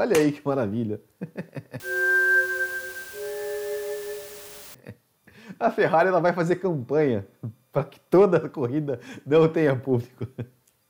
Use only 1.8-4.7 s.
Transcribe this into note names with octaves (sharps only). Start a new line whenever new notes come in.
F#4 C5 G6
G#4 D5